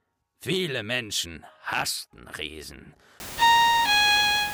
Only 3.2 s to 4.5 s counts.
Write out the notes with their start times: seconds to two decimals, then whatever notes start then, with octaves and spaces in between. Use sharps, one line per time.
3.39 A#5
3.87 G#5